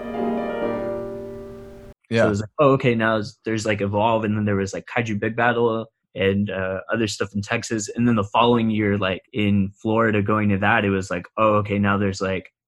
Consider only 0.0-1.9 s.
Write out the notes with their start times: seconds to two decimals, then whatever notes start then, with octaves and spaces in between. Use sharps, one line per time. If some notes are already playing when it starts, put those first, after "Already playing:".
Already playing: G3 A#3 F4 G#4 D5 D#5
0.14 G3 A#3 F4 G#4 F5
0.25 D#5
0.37 D5
0.49 A#4
0.61 A#2 G3 D4 G4 D5